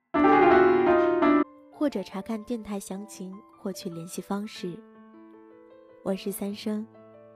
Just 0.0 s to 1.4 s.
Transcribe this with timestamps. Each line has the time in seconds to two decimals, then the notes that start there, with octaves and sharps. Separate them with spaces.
0.14 D4 E4
0.24 G4 A4
0.32 F#4 G#4
0.41 F4 G4
0.50 E4 F#4
0.86 D#4 F4
1.22 D4 E4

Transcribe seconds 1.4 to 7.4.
或者查看电台详情获取联系方式。我是三生。